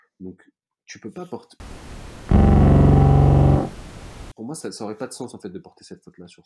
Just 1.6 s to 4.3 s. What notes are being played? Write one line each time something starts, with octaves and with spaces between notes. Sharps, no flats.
F#1 C#2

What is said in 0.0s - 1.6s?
Donc, tu peux pas porter.